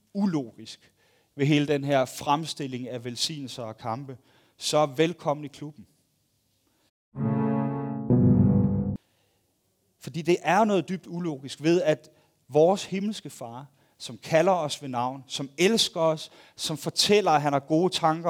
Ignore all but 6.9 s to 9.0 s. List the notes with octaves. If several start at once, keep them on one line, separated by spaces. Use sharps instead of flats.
A#2 C#3 A3
G1 C#2 G#2 B2 F3 B3